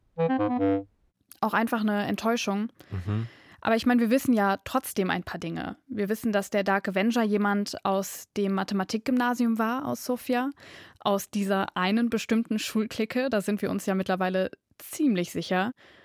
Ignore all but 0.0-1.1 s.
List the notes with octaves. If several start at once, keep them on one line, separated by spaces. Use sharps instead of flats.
E3
C4
G#2
B3
G2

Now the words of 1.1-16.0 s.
auch einfach eine Enttäuschung. Mhm. Aber ich meine, wir wissen ja trotzdem ein paar Dinge. Wir wissen, dass der Dark Avenger jemand aus dem Mathematikgymnasium war, aus Sofia, aus dieser einen bestimmten Schulklicke. Da sind wir uns ja mittlerweile ziemlich sicher.